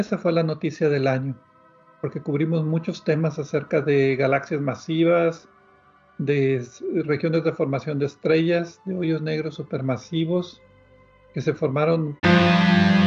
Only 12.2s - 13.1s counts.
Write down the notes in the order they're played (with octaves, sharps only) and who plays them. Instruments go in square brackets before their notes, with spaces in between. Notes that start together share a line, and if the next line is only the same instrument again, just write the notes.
[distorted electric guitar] G2 [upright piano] F3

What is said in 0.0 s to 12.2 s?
esa fue la noticia del año, porque cubrimos muchos temas acerca de galaxias masivas, de regiones de formación de estrellas, de hoyos negros supermasivos, que se formaron